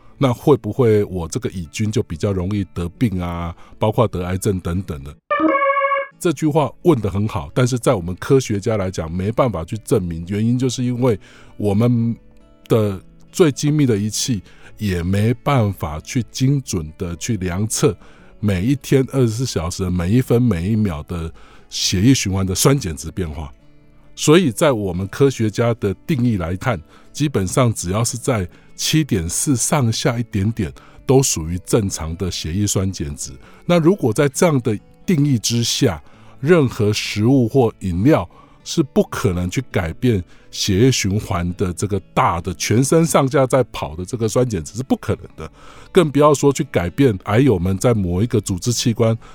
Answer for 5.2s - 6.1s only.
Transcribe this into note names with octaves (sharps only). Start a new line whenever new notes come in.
D5
D#4
C#5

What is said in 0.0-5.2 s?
那会不会我这个乙菌就比较容易得病啊，包括得癌症等等的？